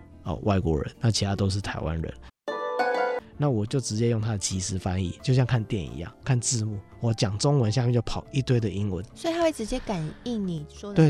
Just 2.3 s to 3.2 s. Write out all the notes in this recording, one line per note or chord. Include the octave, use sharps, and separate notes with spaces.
A4 B4 D5
C4 F#5 G#5
B4 F5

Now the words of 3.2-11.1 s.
那我就直接用他的即时翻译，就像看电影一样，看字幕。我讲中文，下面就跑一堆的英文，所以他会直接感应你说的话。